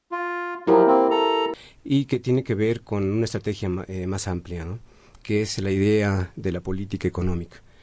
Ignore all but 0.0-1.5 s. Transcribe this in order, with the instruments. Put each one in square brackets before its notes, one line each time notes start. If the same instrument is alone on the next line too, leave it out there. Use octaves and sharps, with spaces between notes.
[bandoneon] F4
[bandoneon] F3 F#3 [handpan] E4 G4 A#4
[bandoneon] A#3 C4
A4 A#5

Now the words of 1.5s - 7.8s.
y que tiene que ver con una estrategia eh, más amplia, ¿no? Que es la idea de la política económica.